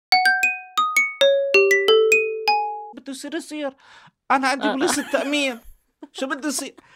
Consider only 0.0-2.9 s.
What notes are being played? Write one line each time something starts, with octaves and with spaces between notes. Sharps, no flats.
F#5
G6
D#7
D#6
C#7
C#5
G4
B6
A4
D#7
G#5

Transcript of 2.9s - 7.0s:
بده يصير يصير؟ أنا عندي آه. بوليس التأمين. شو بده يصير؟